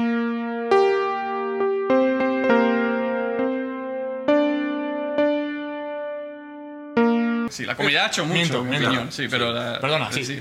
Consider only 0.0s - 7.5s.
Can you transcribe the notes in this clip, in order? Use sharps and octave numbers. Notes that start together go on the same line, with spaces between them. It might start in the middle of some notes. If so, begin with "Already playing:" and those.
Already playing: A#3 A#4
G4
G4
C4 C5
C4 C5
C5
A#3 A#4
C4 C5
D4 D5
D4 D5
A#3 A#4